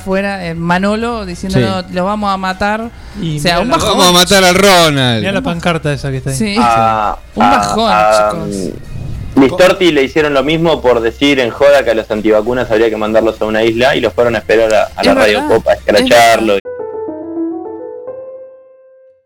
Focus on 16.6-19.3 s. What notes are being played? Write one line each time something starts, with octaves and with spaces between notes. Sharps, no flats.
B4
A4
A4
D#4
E4
E4
F#4
A4
B4
C5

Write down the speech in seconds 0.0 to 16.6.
afuera, eh, Manolo, diciendo, Sí. "No, lo vamos a matar. Y o sea, un bajón. Vamos a matar al Ronald. Mirá la pancarta esa que está ahí. Sí. a, Un a- bajón, a, chicos. mm, Listorti le hicieron lo mismo por decir en joda que a los antivacunas habría que mandarlos a una isla y los fueron a esperar a, a la radio Copa a escracharlo